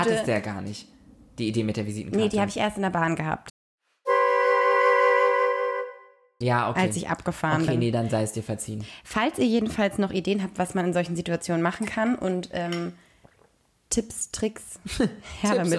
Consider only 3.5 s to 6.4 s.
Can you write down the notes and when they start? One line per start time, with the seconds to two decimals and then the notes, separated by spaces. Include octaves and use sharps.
4.06 G4 B4 C#5 C6